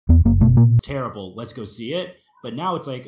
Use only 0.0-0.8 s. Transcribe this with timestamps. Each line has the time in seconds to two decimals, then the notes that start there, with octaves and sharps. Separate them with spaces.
0.09 E2 B3
0.25 F#1 A#3
0.41 B2 A3
0.56 A#2 A#3